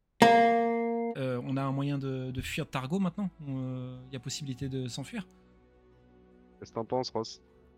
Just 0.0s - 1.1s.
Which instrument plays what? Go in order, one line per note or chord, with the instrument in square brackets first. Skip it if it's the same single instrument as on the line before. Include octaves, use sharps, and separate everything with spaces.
[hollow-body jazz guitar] A#3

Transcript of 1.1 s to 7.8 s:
Euh, on a un moyen de, de fuir de Targo maintenant? On, euh, Il y a possibilité de s'enfuir? Qu'est-ce que t'en penses, Ross?